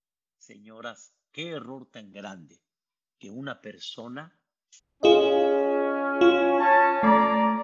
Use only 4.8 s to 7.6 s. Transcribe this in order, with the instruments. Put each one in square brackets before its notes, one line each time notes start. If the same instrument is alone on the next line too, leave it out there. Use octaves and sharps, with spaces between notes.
[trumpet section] C#4 [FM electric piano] F4 G#4 D#5
[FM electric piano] F4
[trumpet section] C#4 A5
[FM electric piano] A3 [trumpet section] D5 A#5 D6